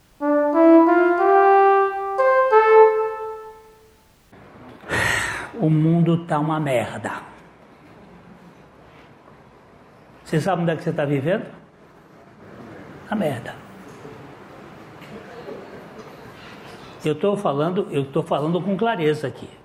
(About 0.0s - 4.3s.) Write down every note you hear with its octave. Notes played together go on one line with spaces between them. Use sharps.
D4
E4
F4
G4
C5
A4